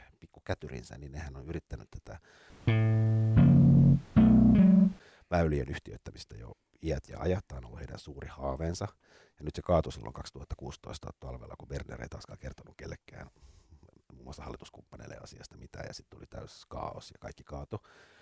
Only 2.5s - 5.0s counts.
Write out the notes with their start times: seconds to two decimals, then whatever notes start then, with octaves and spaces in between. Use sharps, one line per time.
2.67 A2
3.36 F#1 C#3 F3 A#3
4.16 B1 A3 B3
4.55 F#3 G#3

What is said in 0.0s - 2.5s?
pikkukätyrinsä, niin nehän on yrittänyt tätä